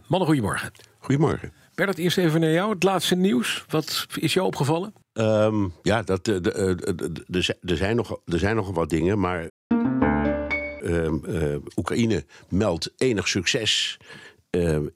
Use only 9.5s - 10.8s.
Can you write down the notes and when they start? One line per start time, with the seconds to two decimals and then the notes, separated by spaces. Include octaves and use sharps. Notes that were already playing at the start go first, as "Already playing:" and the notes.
9.71 A#3
9.85 C3
10.02 D2
10.25 D4
10.51 C#7